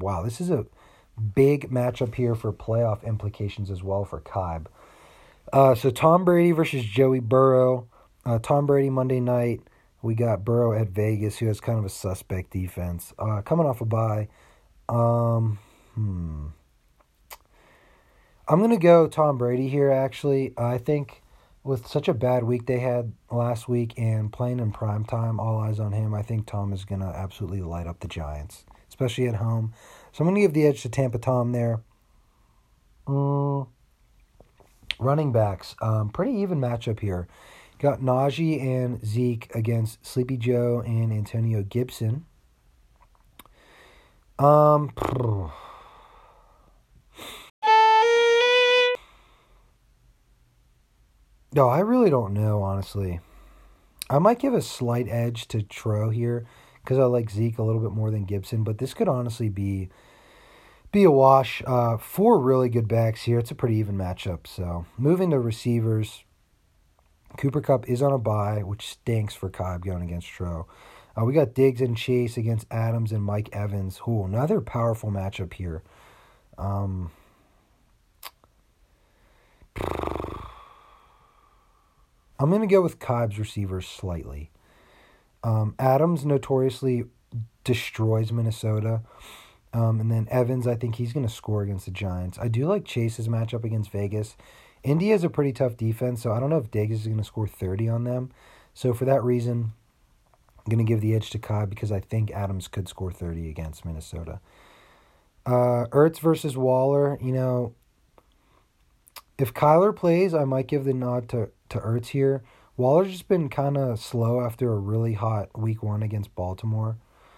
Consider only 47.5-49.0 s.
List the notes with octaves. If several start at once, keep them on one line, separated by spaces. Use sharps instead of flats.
A4
A#4
B4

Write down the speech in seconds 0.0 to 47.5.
Wow, this is a big matchup here for playoff implications as well for Kibe. Uh, so Tom Brady versus Joey Burrow. Uh, Tom Brady Monday night. We got Burrow at Vegas, who has kind of a suspect defense. Uh, coming off a bye. Um, hmm. I'm going to go Tom Brady here, actually. I think with such a bad week they had last week and playing in prime time, all eyes on him, I think Tom is going to absolutely light up the Giants, especially at home. So I'm going to give the edge to Tampa Tom there. Mm. Running backs, um, pretty even matchup here. Got Najee and Zeke against Sleepy Joe and Antonio Gibson. Um,